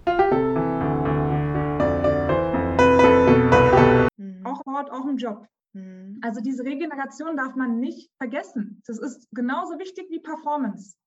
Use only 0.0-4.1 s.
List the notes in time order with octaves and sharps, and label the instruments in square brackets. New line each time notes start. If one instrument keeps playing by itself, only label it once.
[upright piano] F4
G4
C3 A4
E3
D2
D2
D3
D3
F2 D5
D3 D5
E3 C5
F2
C3 B4
B4
F2 A4
B2 A4
C2 B4
G4
B2 A4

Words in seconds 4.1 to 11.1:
Mhm. Auch Ort, auch im Job. Mhm. Also diese Regeneration darf man nicht vergessen. Das ist genauso wichtig wie Performance.